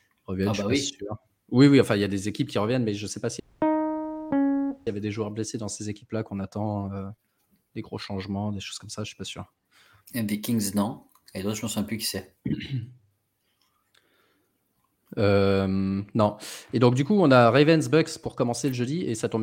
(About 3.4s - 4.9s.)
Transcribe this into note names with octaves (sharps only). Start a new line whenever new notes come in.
D#4
C#4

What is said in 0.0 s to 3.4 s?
reviennent. Ah bah oui. oui. oui, enfin, il y a des équipes qui reviennent, mais je ne sais pas s'il